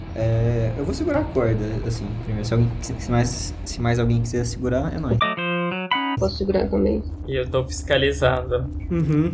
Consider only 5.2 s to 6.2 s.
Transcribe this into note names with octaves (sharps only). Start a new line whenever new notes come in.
F#3 A3 D#5 D6
F3 C5
F#3
C#4 D#4 F#5 B5